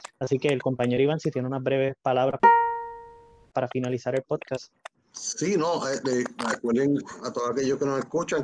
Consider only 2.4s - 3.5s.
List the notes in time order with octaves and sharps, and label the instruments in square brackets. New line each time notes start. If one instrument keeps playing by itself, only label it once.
[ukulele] A#4